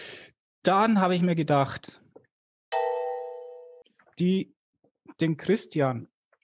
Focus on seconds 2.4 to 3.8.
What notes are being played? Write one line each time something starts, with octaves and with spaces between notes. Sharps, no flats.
A#4 B4 E5 G5 A5 A#5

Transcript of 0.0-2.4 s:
Dann habe ich mir gedacht,